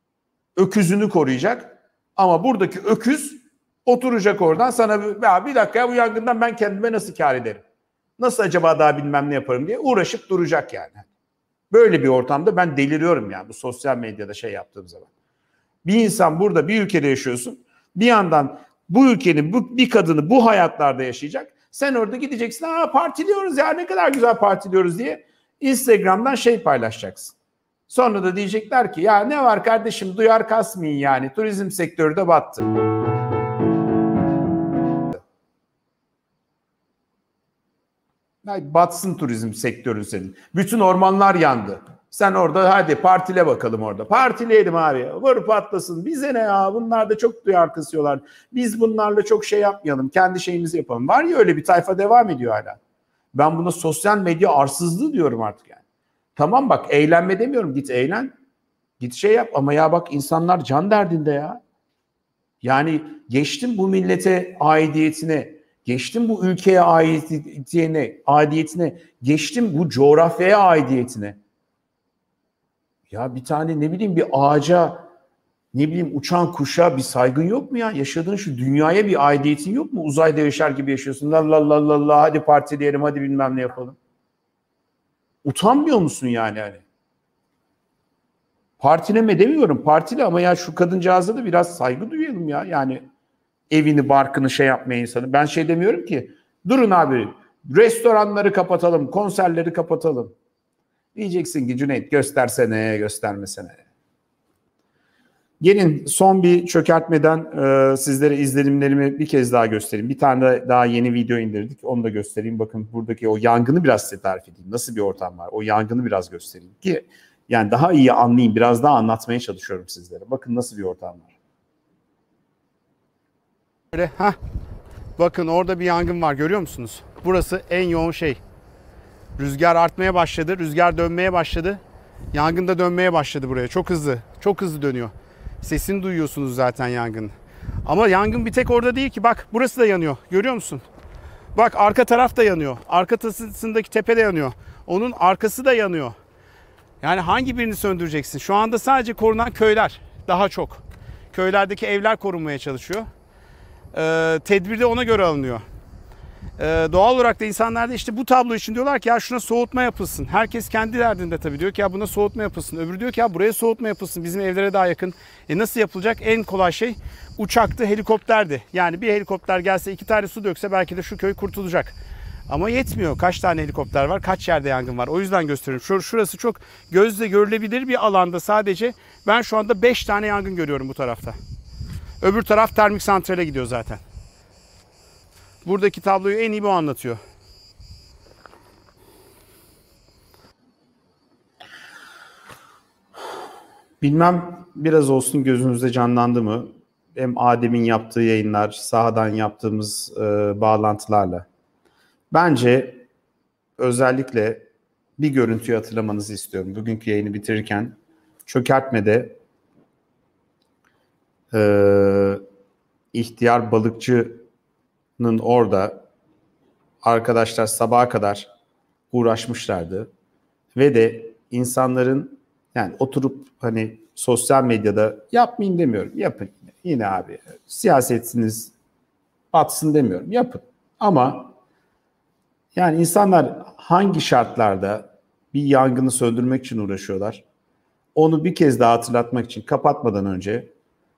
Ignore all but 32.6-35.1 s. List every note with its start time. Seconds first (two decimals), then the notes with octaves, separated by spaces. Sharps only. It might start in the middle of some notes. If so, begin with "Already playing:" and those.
Already playing: A2 F#4 A4
32.75 A2 A3 F#4 A4
33.02 B2 B3 A4
33.31 B2 B3 A4
33.59 C#3 E3 A3 F#4
33.88 C#3 E3 A3 F#4
34.15 F#2 C#3 E3
34.44 F#2 C#3 E3
34.73 C#3 E3 B3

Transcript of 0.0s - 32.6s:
öküzünü koruyacak. Ama buradaki öküz oturacak oradan sana ya bir dakika ya bu yangından ben kendime nasıl kar ederim? Nasıl acaba daha bilmem ne yaparım diye uğraşıp duracak yani. Böyle bir ortamda ben deliriyorum yani bu sosyal medyada şey yaptığım zaman. Bir insan burada bir ülkede yaşıyorsun. Bir yandan bu ülkenin bu, bir kadını bu hayatlarda yaşayacak. Sen orada gideceksin. Aa partiliyoruz ya ne kadar güzel partiliyoruz diye Instagram'dan şey paylaşacaksın. Sonra da diyecekler ki ya ne var kardeşim duyar kasmayın yani turizm sektörü de battı.